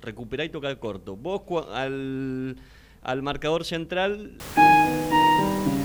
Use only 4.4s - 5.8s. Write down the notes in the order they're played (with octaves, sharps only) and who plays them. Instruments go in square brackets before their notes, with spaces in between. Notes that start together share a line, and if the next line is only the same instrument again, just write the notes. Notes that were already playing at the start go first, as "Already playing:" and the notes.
[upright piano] D#3 [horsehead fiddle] G#5
[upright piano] B3
[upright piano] D#3 [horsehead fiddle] A#5
[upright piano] G3
C#3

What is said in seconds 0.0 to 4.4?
recuperá y toca corto. Vos al, al marcador central